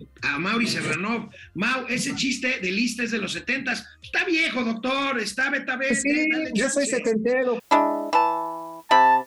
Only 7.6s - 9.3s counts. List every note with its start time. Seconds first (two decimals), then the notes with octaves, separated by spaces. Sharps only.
7.71 G#3 D4 E4
8.13 E3 A5
8.91 C3 A5 B5